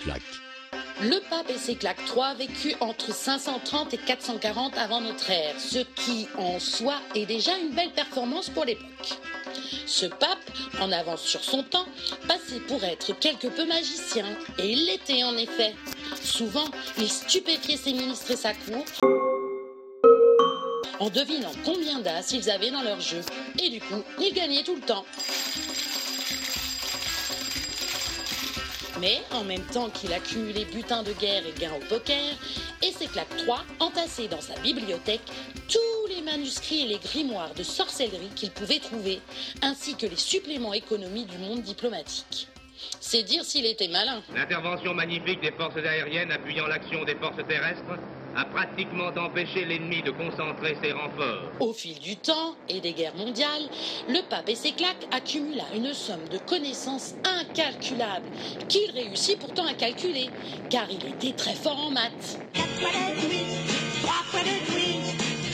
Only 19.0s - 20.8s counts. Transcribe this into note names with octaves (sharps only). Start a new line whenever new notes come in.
G4
A#4
C#6